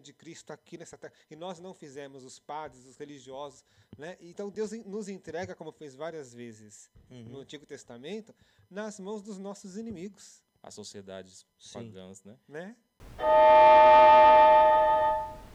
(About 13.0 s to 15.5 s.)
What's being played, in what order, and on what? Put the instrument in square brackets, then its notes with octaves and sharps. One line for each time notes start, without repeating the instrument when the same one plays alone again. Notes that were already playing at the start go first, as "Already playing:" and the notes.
[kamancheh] D#5 A5